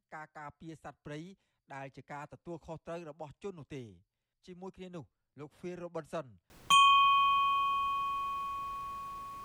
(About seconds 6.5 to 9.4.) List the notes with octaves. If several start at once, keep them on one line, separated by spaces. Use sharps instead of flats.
C#6 D#7 G7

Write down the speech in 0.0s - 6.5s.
ការការពារសត្វព្រៃដែលជាការទទួលខុសត្រូវរបស់ជននោះទេជាមួយគ្នានោះ លោក Phil Robinson